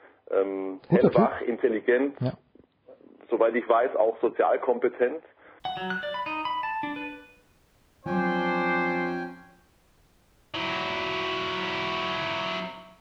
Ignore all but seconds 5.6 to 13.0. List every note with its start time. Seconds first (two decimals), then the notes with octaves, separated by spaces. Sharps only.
5.65 F#5
5.77 F#3
5.90 F#6
6.03 D5
6.14 B5
6.26 D#4
6.45 B5
6.63 A5
6.83 D4
6.96 B4
8.06 F2 F#3 C#4 D4 C5 G5 G#5
10.54 F#3 E4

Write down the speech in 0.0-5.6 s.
ähm, hellwach, intelligent, Ja. soweit ich weiß, auch sozial kompetent.